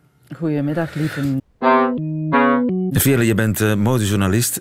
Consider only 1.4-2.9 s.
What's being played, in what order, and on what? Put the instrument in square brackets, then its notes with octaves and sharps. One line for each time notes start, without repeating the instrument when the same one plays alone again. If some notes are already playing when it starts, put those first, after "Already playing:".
[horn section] C3 [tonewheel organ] B3
[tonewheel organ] D#3
[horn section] C#3 [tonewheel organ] B3
[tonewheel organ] F#3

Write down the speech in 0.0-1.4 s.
Goedemiddag, lieve.